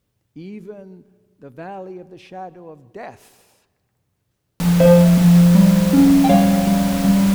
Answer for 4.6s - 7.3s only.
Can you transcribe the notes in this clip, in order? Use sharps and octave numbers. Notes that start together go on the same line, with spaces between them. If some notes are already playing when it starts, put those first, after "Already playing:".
Already playing: F3
F3 C5 E5
F3
G3
C#4
G5
G3 C#5 F5
G3
G3